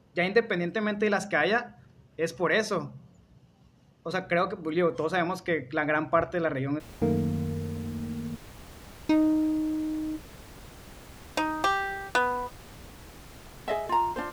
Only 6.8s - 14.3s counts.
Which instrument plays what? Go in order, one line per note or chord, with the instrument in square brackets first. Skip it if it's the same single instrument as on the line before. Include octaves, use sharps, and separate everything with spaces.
[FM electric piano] F#2 D#3 A3 A#3
[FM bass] D#4
[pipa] D#4
G4
B3
[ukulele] G#4 D#5 E5
F4 A#5
D4 F4 C5